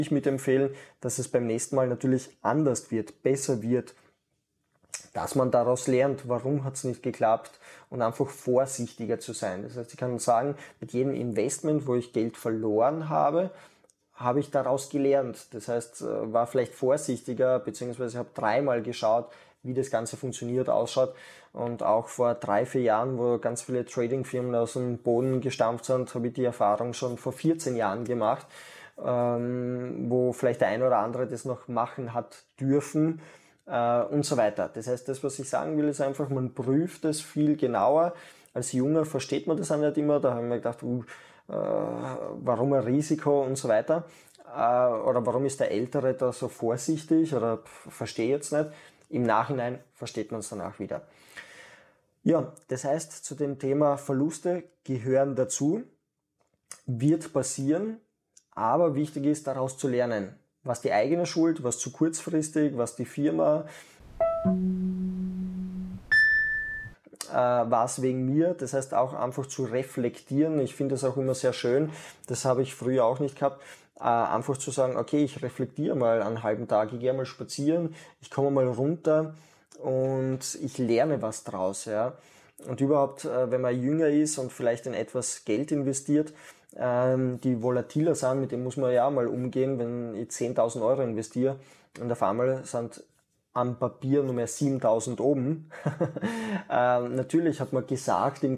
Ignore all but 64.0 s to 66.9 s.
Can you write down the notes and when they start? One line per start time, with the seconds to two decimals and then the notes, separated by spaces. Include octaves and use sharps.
64.21 E5
64.45 F#3
66.12 A6